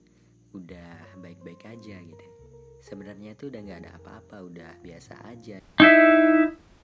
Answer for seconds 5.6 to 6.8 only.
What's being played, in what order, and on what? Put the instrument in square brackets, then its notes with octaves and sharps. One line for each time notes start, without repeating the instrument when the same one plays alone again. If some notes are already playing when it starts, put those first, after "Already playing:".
[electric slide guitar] D#4 E4 E5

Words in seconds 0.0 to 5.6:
udah baik-baik aja gitu sebenarnya tuh udah nggak ada apa-apa udah biasa aja